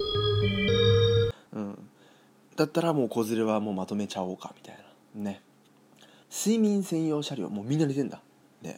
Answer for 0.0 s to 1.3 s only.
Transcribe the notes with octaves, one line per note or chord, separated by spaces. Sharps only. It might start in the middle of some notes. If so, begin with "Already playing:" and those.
Already playing: G#4
G#2
G3
G#2 A#4
G#2